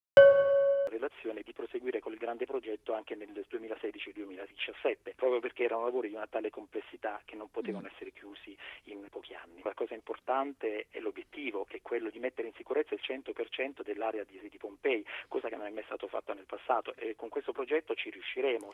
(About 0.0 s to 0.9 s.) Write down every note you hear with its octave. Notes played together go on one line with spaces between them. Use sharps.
C#5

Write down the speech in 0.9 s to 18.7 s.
relazione, di proseguire con il grande progetto anche nel 2016-2017, proprio perché erano lavori di una tale complessità che non potevano mm. essere chiusi in pochi anni. La cosa importante è l'obiettivo, che è quello di mettere in sicurezza il 100% dell'area di, di Pompei, cosa che non è mai stato fatto nel passato e con questo progetto ci riusciremo